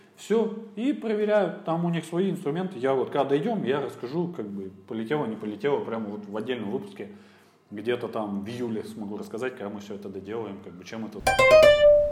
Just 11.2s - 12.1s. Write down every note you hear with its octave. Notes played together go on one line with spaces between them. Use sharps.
G5
C5
D#5
D5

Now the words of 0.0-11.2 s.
Все, и проверяют. Там у них свои инструменты. Я вот, когда дойдем, я расскажу, как бы, полетело, не полетело, прямо вот в отдельном выпуске. Где-то там в июле смогу рассказать, когда мы все это доделаем, как бы, чем это